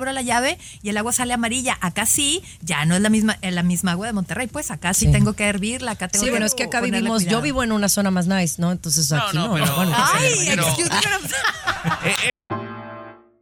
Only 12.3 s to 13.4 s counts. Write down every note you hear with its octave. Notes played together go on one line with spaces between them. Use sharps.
A#1 A2 G4 C6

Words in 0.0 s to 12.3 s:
abro la llave y el agua sale amarilla. Acá sí, ya no es la misma eh, la misma agua de Monterrey, pues acá sí, Sí. tengo que hervirla, acá tengo Sí, que bueno, es que acá vivimos, yo vivo en una zona más nice, ¿no? Entonces No, aquí no. no, pero- bueno, Ay, Pero- excuse me.